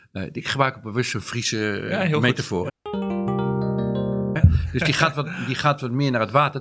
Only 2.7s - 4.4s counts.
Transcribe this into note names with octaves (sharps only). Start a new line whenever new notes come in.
G#4
G3 A#4
G4
G3 F4
C3 G4
A#4
C3
G3 D#5
A#3 D5
G3 C5
G3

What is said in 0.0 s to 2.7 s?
Ik gebruik bewust een Friese Ja, metafoor.